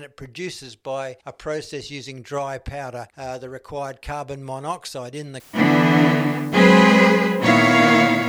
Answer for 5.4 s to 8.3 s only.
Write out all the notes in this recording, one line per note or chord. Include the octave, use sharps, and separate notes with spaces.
D3 E3 B3 D4
F#3 G#3 C4 G#4 B4 C5
A#2 D#3 B3 E4 C#5 F5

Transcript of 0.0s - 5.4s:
it produces by a process using dry powder uh, the required carbon monoxide in the